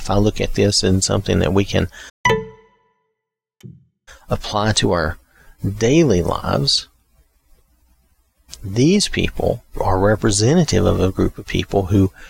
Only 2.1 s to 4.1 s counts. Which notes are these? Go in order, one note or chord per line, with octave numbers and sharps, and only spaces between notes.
A4 B5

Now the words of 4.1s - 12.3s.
apply to our daily lives, these people are representative of a group of people who